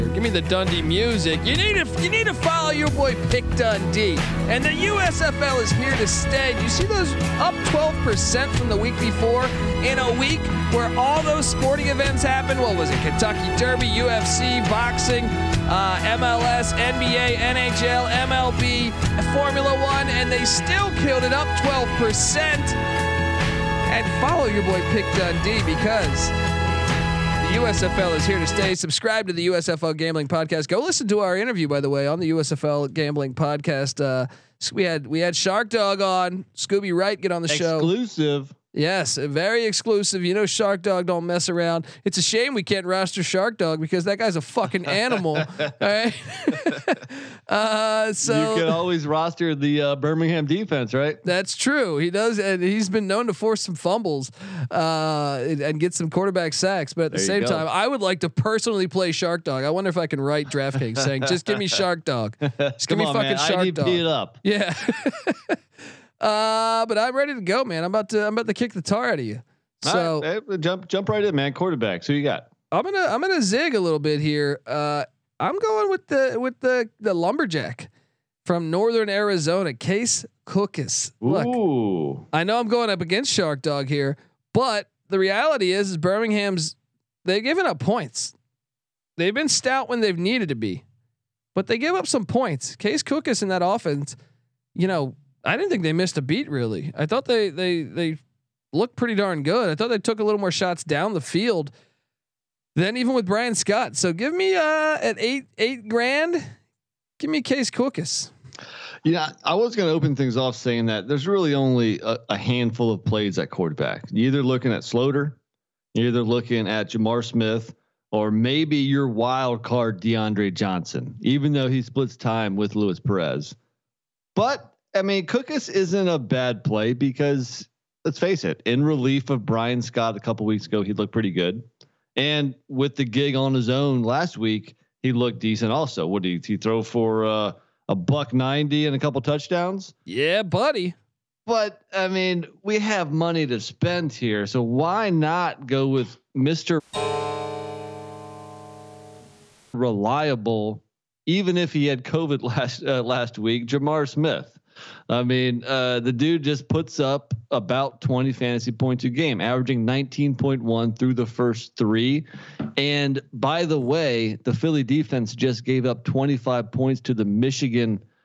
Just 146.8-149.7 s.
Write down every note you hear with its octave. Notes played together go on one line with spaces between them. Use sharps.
G#2 D3 G#3 A#5